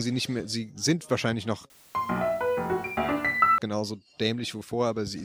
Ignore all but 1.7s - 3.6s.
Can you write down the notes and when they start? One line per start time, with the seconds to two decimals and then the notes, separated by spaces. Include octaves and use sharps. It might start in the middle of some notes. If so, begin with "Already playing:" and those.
1.95 C6
2.09 B1
2.21 E5
2.41 B4
2.57 F1
2.70 F#4
2.84 D7
2.97 D2
3.09 D4
3.25 B6
3.42 E6